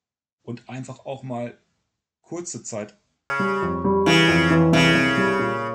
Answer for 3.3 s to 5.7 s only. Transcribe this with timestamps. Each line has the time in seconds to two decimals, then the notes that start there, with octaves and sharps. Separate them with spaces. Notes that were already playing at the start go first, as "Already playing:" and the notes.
Already playing: C#3
3.39 G3
3.62 F2
3.84 G3
4.06 C#3 E3
4.29 F2
4.50 E3
4.73 C2 C#3
4.95 C2
5.17 G3
5.39 A#2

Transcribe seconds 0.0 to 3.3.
und einfach auch mal kurze Zeit